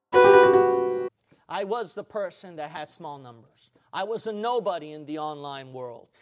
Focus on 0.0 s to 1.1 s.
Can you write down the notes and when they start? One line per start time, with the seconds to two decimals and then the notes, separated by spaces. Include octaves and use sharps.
0.14 F#4 B4
0.24 G4
0.33 F#4
0.43 F#4
0.53 F#4